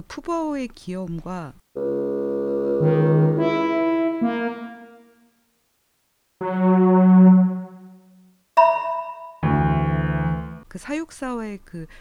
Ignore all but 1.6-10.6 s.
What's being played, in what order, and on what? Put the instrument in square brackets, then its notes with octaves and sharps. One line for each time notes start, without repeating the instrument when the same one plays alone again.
[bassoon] C#2
[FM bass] D#3
E4
A#3
[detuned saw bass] F#3
[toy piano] E5 A#5 B5
[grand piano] D2 [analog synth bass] E3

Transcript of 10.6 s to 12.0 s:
그 사육사와의 그